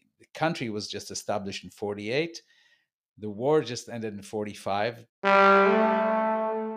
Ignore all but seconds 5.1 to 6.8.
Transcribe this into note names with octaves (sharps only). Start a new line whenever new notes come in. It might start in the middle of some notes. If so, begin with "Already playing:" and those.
G3
A3